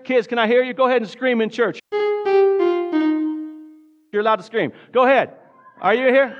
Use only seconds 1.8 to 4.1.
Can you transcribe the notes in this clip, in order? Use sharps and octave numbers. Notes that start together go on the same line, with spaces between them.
G#4
G4
F4
D#4